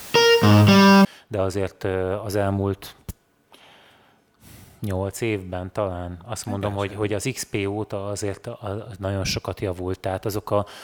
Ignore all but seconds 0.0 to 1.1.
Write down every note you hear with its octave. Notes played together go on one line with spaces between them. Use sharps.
A#4
G#2
G3